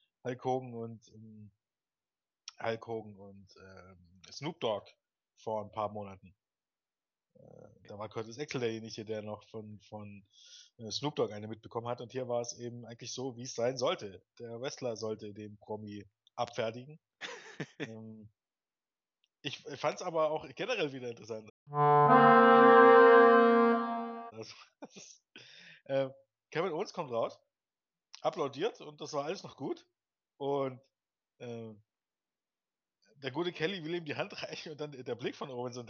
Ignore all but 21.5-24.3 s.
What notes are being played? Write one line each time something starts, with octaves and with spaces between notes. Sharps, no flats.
D3
A#3 C4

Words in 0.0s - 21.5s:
Hulk Hogan und ähm, Hulk Hogan und ähm, Snoop Dogg vor ein paar Monaten. Äh, da war Curtis Axel derjenige, der noch von, von äh, Snoop Dogg eine mitbekommen hat. Und hier war es eben eigentlich so, wie es sein sollte. Der Wrestler sollte den Promi abfertigen. ähm, ich fand es aber auch generell wieder interessant.